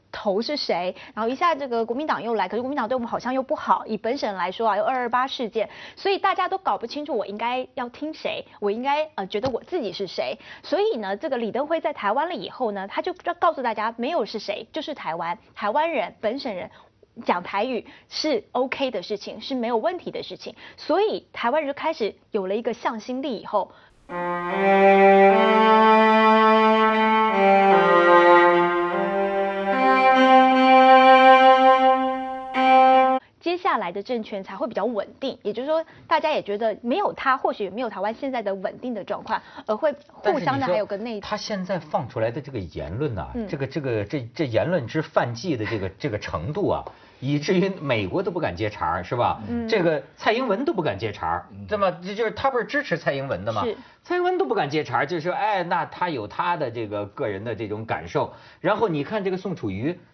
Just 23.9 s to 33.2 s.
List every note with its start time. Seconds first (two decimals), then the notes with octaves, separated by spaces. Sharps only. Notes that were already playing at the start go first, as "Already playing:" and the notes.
24.11 F3
24.51 G3
25.30 A3
26.91 A3
27.32 G3
27.72 F3
28.52 F3
28.92 G3
29.73 C4
30.13 C4
30.53 C4
32.54 C4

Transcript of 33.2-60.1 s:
接下来的政权才会比较稳定，也就是说，大家也觉得没有他，或许也没有台湾现在的稳定的状况，而会互相的还有个内。他现在放出来的这个言论呢，这个这个这这言论之犯忌的这个这个程度啊，以至于美国都不敢接茬是吧？这个蔡英文都不敢接茬这么就是他不是支持蔡英文的吗？蔡英文都不敢接茬就是说，哎，那他有他的这个个人的这种感受。然后你看这个宋楚瑜。